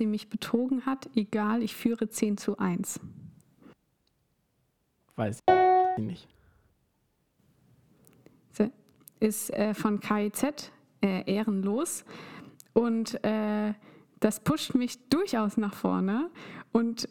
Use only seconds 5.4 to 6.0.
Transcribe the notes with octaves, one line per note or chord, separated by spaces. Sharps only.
F#4